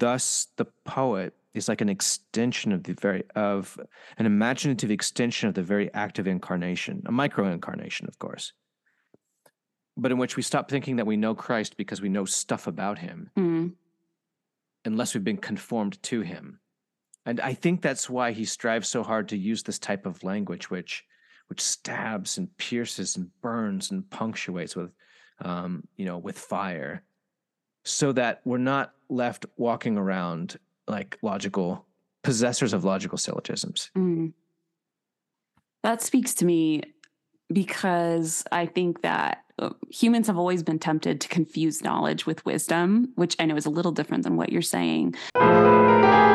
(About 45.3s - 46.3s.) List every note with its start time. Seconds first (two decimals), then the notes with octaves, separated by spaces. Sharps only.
45.35 B4
45.40 A2 F3 G#3 C5
45.65 B4
45.88 A#4
46.03 G4
46.12 G#4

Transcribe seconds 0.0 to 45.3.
thus the poet is like an extension of the very of an imaginative extension of the very active incarnation, a micro incarnation, of course, but in which we stop thinking that we know Christ because we know stuff about him, mm. unless we've been conformed to him. And I think that's why he strives so hard to use this type of language, which which stabs and pierces and burns and punctuates with, um, you know, with fire, so that we're not left walking around like logical possessors of logical syllogisms. Mm. That speaks to me because I think that uh, humans have always been tempted to confuse knowledge with wisdom, which I know is a little different than what you're saying.